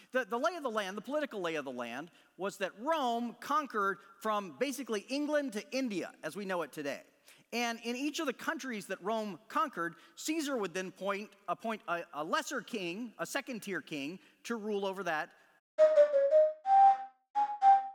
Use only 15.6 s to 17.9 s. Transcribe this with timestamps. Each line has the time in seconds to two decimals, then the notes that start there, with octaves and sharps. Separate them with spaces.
15.79 D#5
15.96 D5
16.13 C#5
16.31 D#5
16.66 G5
17.36 G#5
17.62 G5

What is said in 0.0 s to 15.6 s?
The, the lay of the land, the political lay of the land, was that Rome conquered from basically England to India as we know it today. And in each of the countries that Rome conquered, Caesar would then point, appoint a, a lesser king, a second tier king, to rule over that,